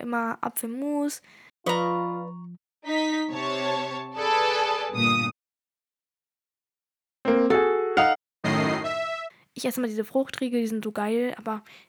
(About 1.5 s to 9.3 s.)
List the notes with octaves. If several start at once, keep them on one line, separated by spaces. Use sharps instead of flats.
F3 F4 B4 D5 D#5 A#5 C#6
D#4 B6
C3 C#5 A5
G#4 A4 B4 D5 A5
G1 A#2 D#6
A#3 C4
F#4 G#4 A4
D#4 F5 F#5
F#2 A2 D#3 D#5 C7
E5